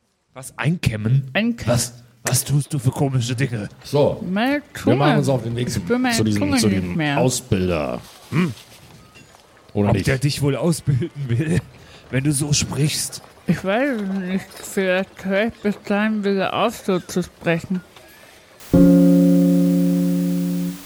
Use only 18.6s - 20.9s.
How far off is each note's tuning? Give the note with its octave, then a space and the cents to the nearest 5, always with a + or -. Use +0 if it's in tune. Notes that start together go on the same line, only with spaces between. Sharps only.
F3 +20 C#4 +25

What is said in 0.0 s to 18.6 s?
Was? Einkämmen? Einkämmen. Was? Was tust du für komische Dinge? So, Meine Zunge. wir machen uns auf den Weg zu, spür meine zu diesem, Zunge zu nicht diesem mehr. Ausbilder. Hm? Oder Ob nicht? der dich wohl ausbilden will, wenn du so sprichst? Ich weiß es nicht. Vielleicht höre ich bis dahin wieder auf, so zu sprechen.